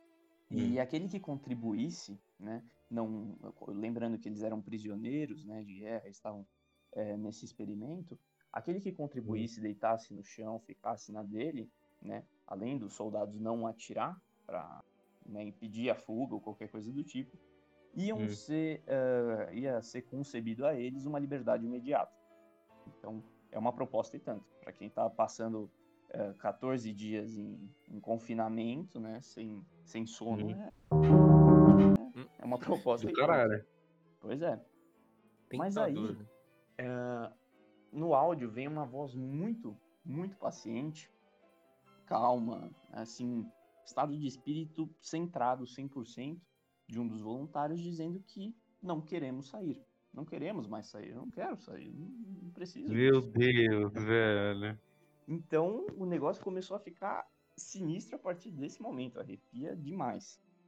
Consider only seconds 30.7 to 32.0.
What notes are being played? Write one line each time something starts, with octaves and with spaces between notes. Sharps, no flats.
D#2
D#3 F#3
D#2
D#3 F#3
G2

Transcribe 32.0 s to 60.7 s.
é, Hum. é uma proposta Do e tanto. caralho. Pois é. Mas aí- Tentador? É, no áudio vem uma voz muito, muito paciente, calma, assim, estado de espírito centrado 100% de um dos voluntários dizendo que não queremos sair. Não queremos mais sair, eu não quero sair, não, não preciso. Meu. Deus, velho. Então o negócio começou a ficar sinistro a partir desse momento, arrepia demais.